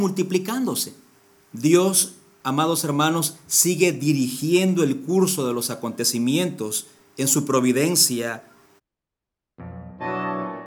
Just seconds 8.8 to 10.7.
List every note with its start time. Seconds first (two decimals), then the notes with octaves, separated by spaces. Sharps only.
9.58 B1 F2
10.01 B2 F#3 B3 D4 E4 C#5 D#5 A5
10.32 A#2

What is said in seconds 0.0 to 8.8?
multiplicándose. Dios amados hermanos, sigue dirigiendo el curso de los acontecimientos en su providencia